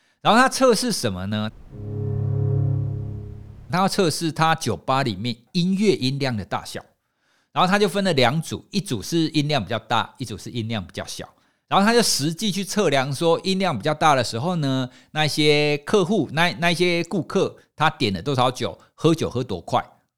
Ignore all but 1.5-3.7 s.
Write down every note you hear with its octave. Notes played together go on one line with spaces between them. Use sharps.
C#2 G#2 C#3